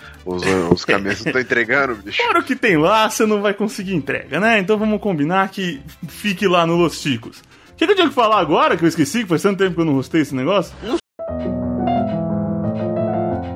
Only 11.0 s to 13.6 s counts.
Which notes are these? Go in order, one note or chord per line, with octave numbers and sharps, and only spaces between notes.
E5
E2 D#5
B2 F#3
E2
B2 F#3 F#5
F5
G#2 E5
E3
G#2
E3
A2 D#5
F3 D#5
A2 E5
F#5
F3 F5
F2 F#5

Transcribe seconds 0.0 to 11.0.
os, os caminhões não estão entregando, bicho. Fora o que tem lá, você não vai conseguir entrega, né? Então vamos combinar que fique lá no Los Ticos. O que, que eu tinha que falar agora, que eu esqueci, que faz tanto tempo que eu não rostei esse negócio?